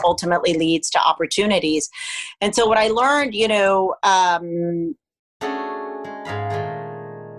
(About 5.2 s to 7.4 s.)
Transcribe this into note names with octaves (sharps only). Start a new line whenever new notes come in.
A3 C#4 D4 F#4 G#4 A4
G#3
G#2 D#5 F5 B5
A#2 D#3 G#3 A3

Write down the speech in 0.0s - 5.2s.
ultimately leads to opportunities. And so, what I learned, you know, um,